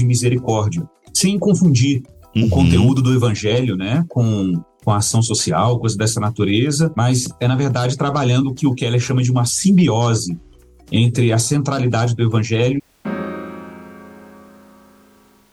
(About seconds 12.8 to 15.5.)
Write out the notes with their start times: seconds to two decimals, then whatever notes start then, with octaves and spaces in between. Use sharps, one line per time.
13.05 F2 G#2 F#3 D#4